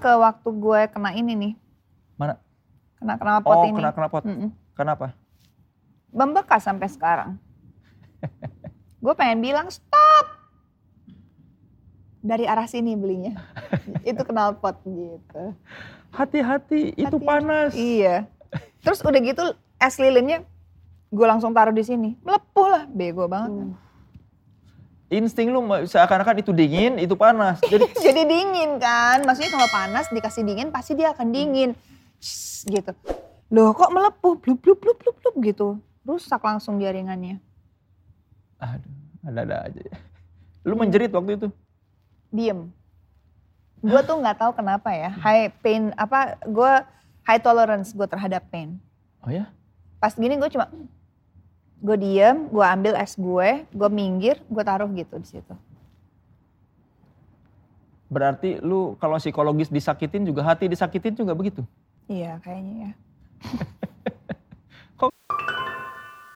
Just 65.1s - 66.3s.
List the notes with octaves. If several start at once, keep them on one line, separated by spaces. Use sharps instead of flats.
D6
E7
F#6
C6
A6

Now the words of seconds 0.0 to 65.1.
ke waktu gue kena ini nih. Mana? Kena kena pot oh, ini. Oh, kena kena pot. Mm -mm. Kenapa? Membekas sampai sekarang. gue pengen bilang stop dari arah sini belinya. itu knalpot gitu. Hati-hati, itu Hati, panas. Iya. Terus udah gitu es lilinnya gue langsung taruh di sini. Melepuh lah, bego banget. Hmm. Insting lu seakan-akan itu dingin, itu panas. Jadi jadi dingin kan. Maksudnya kalau panas dikasih dingin pasti dia akan dingin. Shhh, gitu. Loh kok melepuh, blub blub blub blub blub gitu. Rusak langsung jaringannya. Aduh, ada-ada aja. Lu menjerit waktu itu? Diem. Gue tuh nggak tahu kenapa ya, high pain apa gue high tolerance gue terhadap pain. Oh ya? Pas gini gue cuma gue diem, gue ambil es gue, gue minggir, gue taruh gitu di situ. Berarti lu kalau psikologis disakitin juga hati disakitin juga begitu? Iya kayaknya ya. Kok